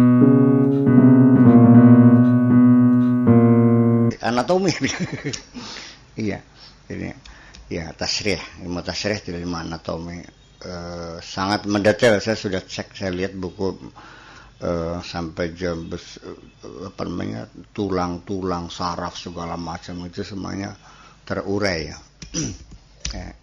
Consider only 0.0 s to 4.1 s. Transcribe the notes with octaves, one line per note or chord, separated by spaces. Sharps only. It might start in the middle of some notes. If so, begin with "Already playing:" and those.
Already playing: B2
C#3
B2
C3
B2
A#2
B2
A#2
B2
B2
A#2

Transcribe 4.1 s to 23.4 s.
Anatomi iya. Ini ya tasrih ilmu tasrih tidak ilmu anatomi e, sangat mendetail. Saya sudah cek saya lihat buku e, sampai jam bes, apa namanya tulang-tulang saraf segala macam itu semuanya terurai ya. Eh,